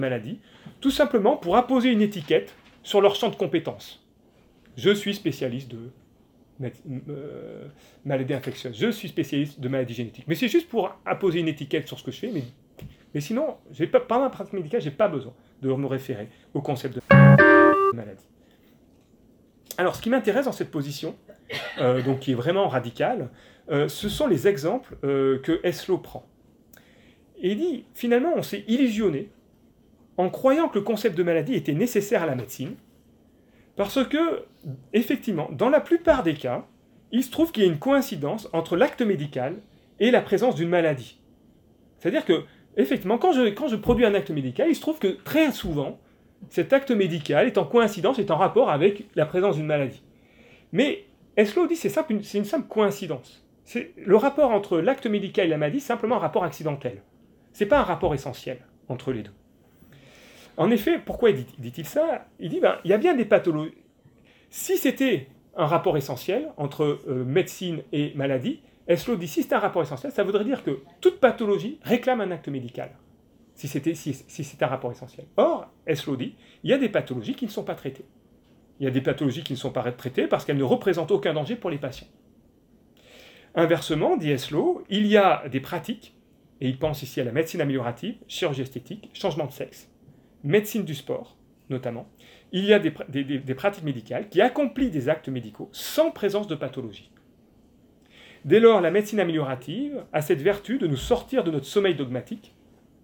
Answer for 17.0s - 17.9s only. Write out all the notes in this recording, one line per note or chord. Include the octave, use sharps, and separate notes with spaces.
C#3 G3 C#5
D#4 F4 G4 D5
G4